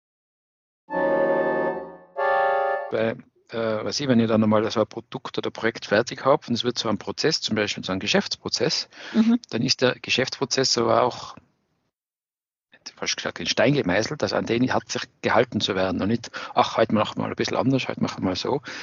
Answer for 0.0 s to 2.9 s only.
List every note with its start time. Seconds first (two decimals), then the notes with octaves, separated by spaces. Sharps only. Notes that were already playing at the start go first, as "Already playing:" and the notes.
0.90 D#2 F3 F#3 C#4 D#4 A5
2.18 G4 G#4 C#5 D5 F5 A5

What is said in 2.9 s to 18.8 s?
weil äh, weiß ich, wenn ich dann nochmal so ein Produkt oder Projekt fertig habe und es wird so ein Prozess, zum Beispiel so ein Geschäftsprozess, mhm. dann ist der Geschäftsprozess aber auch fast gesagt, in Stein gemeißelt, also an denen hat sich gehalten zu werden und nicht, ach, heute machen wir mal ein bisschen anders, heute machen wir mal so.